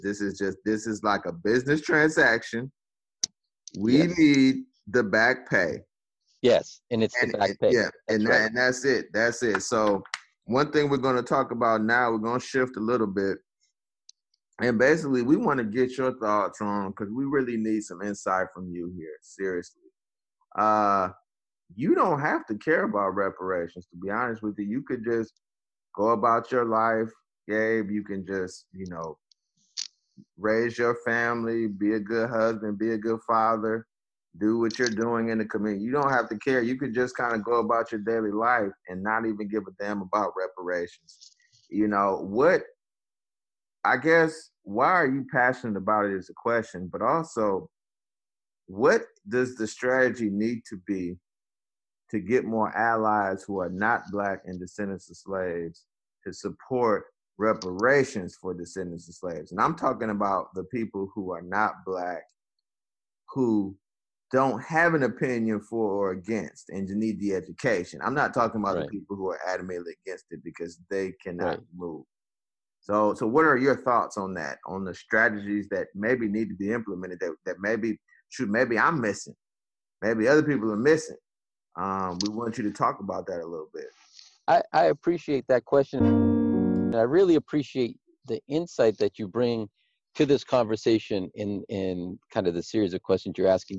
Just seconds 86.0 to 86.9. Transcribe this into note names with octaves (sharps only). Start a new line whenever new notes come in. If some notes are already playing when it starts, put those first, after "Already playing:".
Already playing: G2 A#3 C4
G2
F#3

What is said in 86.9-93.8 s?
I really appreciate the insight that you bring to this conversation in in kind of the series of questions you're asking.